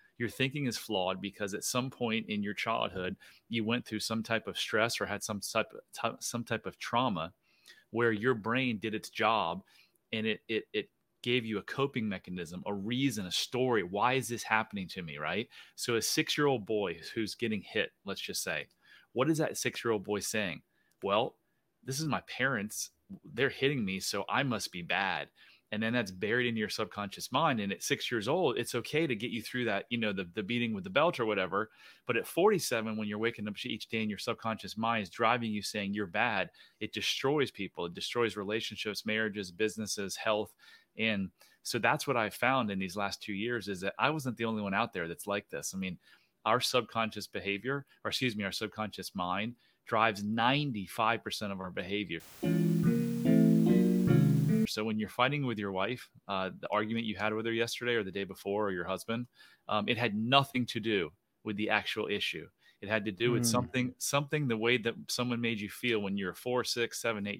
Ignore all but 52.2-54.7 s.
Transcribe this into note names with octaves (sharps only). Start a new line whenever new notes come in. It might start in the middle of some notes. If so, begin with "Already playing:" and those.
E3 G#3 C#4 F4
C#3 F3 A#3
E3 A3 C4 E4
F#3 A#3 D4 F4
C3 D#3 G#3 C#4 F4
C#3 F3 A3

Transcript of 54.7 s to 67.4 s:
So when you're fighting with your wife, uh, the argument you had with her yesterday or the day before or your husband, um, it had nothing to do with the actual issue. It had to do with mm. something, something the way that someone made you feel when you're four, six, seven, eight